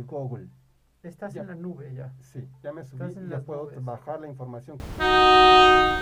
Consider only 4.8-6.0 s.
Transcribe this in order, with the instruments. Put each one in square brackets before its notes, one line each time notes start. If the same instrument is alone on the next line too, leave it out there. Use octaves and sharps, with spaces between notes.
[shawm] D#4 [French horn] F#4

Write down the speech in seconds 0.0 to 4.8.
Google. Estás Ya. en la nube ya. Sí, ya me subí y ya puedo nubes. bajar la información